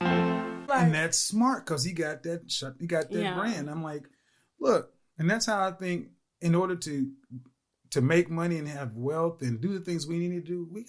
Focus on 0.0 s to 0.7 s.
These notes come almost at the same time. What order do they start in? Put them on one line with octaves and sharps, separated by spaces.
F3 C4 A3